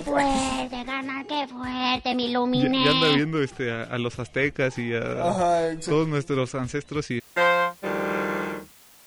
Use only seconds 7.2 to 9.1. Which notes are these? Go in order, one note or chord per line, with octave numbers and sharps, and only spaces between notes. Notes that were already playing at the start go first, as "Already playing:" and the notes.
F3 C5
D2 D#3 F3 G3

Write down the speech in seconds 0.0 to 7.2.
Qué fuerte, carnal, qué fuerte, me Ya, iluminé. ya anda viendo este, a, a los aztecas y a Ajá, todos nuestros ancestros y